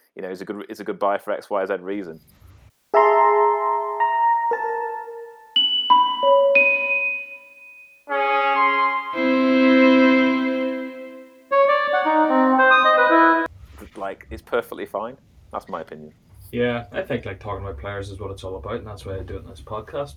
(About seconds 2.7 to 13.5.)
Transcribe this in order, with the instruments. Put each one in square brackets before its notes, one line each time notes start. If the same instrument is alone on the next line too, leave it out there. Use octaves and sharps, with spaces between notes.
[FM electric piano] G#4 E5 A5 A#5 C6
A#5
A#4 A5
[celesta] F#7
B5
C#5
D#7
[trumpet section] C#4 G#4
C6
[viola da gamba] C4 E4 C5
[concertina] C#5
D5
F#5
D#4
C4
C5
D#6
D#5
B4
E4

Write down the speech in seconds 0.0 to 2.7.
you know it's a good it's a good buy for X Y Z reason.